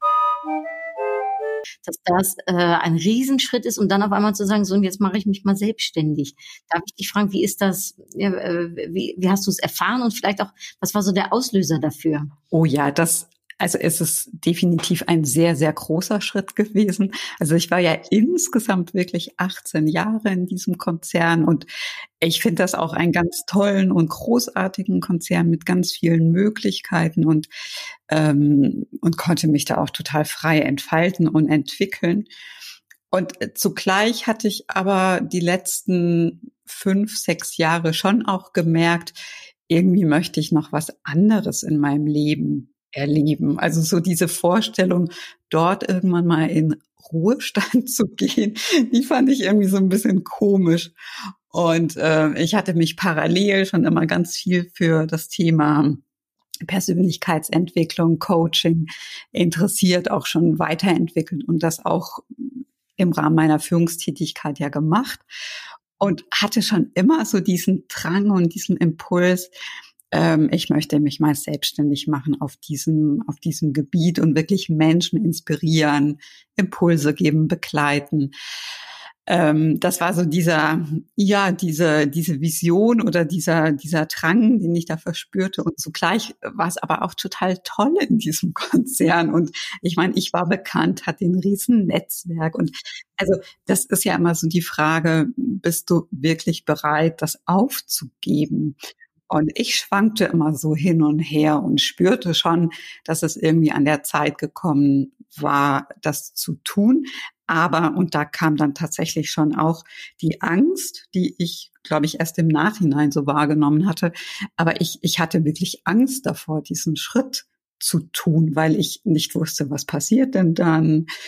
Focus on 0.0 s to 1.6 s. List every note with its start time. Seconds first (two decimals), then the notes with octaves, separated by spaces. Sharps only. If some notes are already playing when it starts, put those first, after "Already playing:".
0.01 D5 B5 D#6
0.44 D#4 G5
0.61 E5
0.97 G#4 C5 F5 A5
1.18 G5
1.40 A4 D5